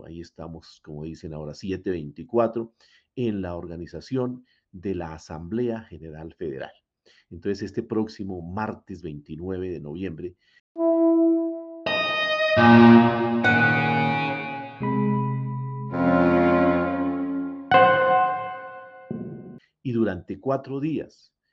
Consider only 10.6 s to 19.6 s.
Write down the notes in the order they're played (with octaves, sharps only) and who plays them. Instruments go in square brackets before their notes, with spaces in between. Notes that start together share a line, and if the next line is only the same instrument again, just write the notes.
[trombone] E4
[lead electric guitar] D#5
A#2
[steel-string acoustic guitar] A#2 D#3 [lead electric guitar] C#4 G#4 [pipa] F#5
[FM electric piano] C3 G#3 B5
[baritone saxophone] F2 [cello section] C#4 [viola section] F4
[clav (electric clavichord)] C5 F#5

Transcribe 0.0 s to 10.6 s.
Ahí estamos, como dicen ahora, 724 en la organización de la Asamblea General Federal. Entonces, este próximo martes 29 de noviembre